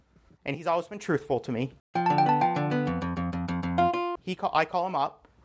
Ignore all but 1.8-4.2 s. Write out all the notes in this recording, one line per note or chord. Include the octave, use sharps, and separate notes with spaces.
F3 G5
A5
D3
G5
B3 A5
F3 G5
D3
B3
F2
F2
F2
F2
F2
F2
F4 F5
F4